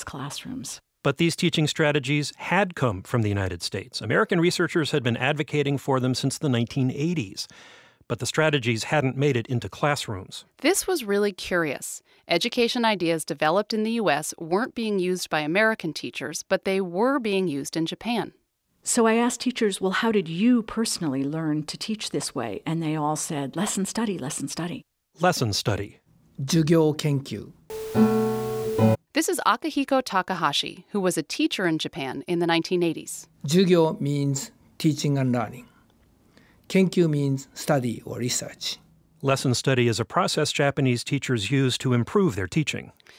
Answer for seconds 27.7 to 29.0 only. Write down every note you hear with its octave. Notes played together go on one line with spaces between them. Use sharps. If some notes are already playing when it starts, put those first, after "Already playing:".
Already playing: A4
B2 A3
A2 F#3 B4